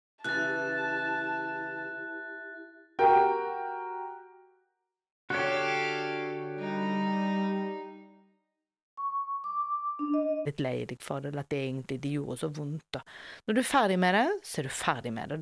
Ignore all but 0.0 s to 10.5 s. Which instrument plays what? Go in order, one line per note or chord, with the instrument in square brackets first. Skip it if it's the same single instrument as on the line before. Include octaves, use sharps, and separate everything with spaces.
[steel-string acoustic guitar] C#3 E3 [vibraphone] E4 G4 E5 [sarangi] A5 [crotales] F#6 A6
[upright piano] F#4 G4 A#4 G5
[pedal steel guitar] D3 G4 [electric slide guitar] F#4 C#5 [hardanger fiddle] A4 F5
[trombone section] G3 [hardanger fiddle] D#4
[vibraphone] C#6
D6
D4
D#5